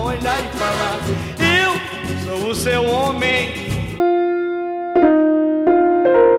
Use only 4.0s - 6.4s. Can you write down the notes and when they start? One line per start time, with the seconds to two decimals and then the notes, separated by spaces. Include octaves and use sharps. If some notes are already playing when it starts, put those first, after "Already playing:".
Already playing: F4
4.95 F4
5.02 D#4
5.67 F4
6.05 C5
6.14 A#4